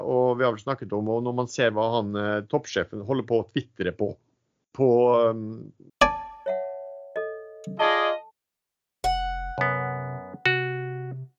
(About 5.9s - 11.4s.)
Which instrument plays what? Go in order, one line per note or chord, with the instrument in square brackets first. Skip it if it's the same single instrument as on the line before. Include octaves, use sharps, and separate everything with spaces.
[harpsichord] D5 G#5 [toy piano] A5
[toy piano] C#5 E5 F#5
A4 D#5
[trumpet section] F4 G#4 D5 [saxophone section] D#5 [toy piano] A5
[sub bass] F1 [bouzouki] F#5
[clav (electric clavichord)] F#2 B3 [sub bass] C3
[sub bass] C3 [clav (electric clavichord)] F#4